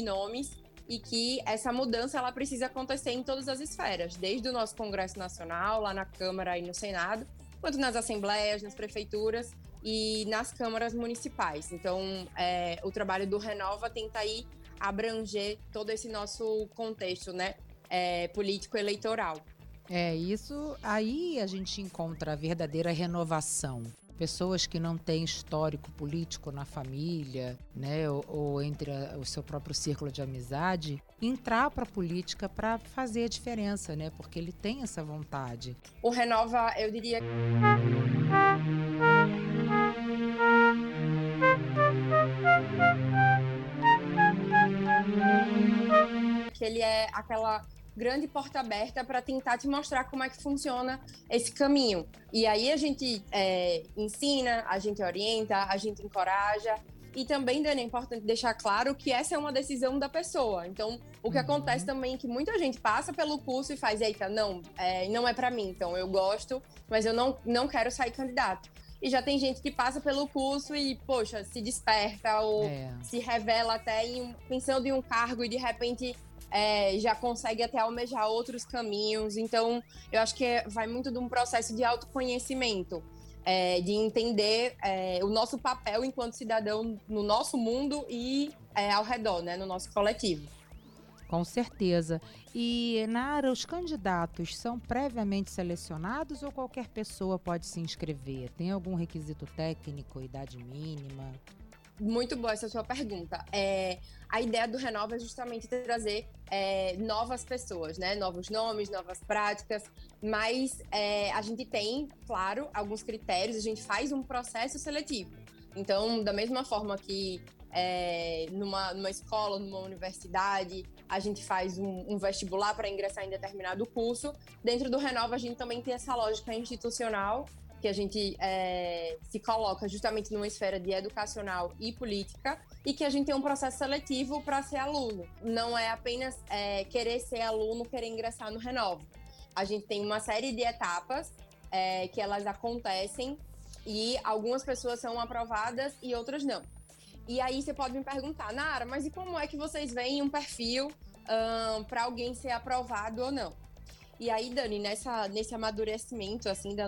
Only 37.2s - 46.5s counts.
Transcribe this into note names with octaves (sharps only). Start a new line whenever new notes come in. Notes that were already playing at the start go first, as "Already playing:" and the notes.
Already playing: A#2
C3 G#4
D#3
D#3 G4
G#3 A#4
A#3
G#4
A#4
D#3
C3 C5
D5
D#5
G#2 F5
C3 F5
G5
D3
F3 A#5
G3 G#5
G#5
G#3 G#5
A#3 G5
A#3
A#3 D#5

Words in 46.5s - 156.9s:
que ele é aquela grande porta aberta para tentar te mostrar como é que funciona esse caminho. E aí a gente é, ensina, a gente orienta, a gente encoraja. E também, Dani, é importante deixar claro que essa é uma decisão da pessoa. Então, o que uhum. acontece também é que muita gente passa pelo curso e faz, eita, não, é, não é para mim. Então, eu gosto, mas eu não, não quero sair candidato. E já tem gente que passa pelo curso e, poxa, se desperta ou é. se revela até em, pensando em um cargo e de repente é, já consegue até almejar outros caminhos. Então, eu acho que vai muito de um processo de autoconhecimento. É, de entender é, o nosso papel enquanto cidadão no nosso mundo e é, ao redor, né, no nosso coletivo. Com certeza. E, Nara, os candidatos são previamente selecionados ou qualquer pessoa pode se inscrever? Tem algum requisito técnico, idade mínima? Muito boa essa sua pergunta. É, a ideia do Renova é justamente trazer é, novas pessoas, né? Novos nomes, novas práticas, mas é, a gente tem, claro, alguns critérios, a gente faz um processo seletivo. Então, da mesma forma que é, numa, numa escola, numa universidade, a gente faz um, um vestibular para ingressar em determinado curso, dentro do Renova a gente também tem essa lógica institucional que a gente é, se coloca justamente numa esfera de educacional e política e que a gente tem um processo seletivo para ser aluno. Não é apenas é, querer ser aluno, querer ingressar no Renova. A gente tem uma série de etapas é, que elas acontecem e algumas pessoas são aprovadas e outras não. E aí você pode me perguntar, Nara, mas e como é que vocês veem um perfil um, para alguém ser aprovado ou não? E aí, Dani, nessa, nesse amadurecimento assim da